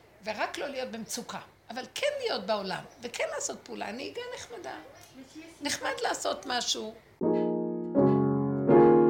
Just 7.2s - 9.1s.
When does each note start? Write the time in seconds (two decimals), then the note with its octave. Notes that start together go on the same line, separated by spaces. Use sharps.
7.21 F3 A#3 D#4 G#4
7.95 F#2 C#3 G#3 C#4
8.67 D#3 A#3 C#4 F4 G#4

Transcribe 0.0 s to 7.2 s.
ורק לא להיות במצוקה. אבל כן להיות בעולם, וכן לעשות פעולה. נהיגה נחמדה. נחמד לעשות משהו,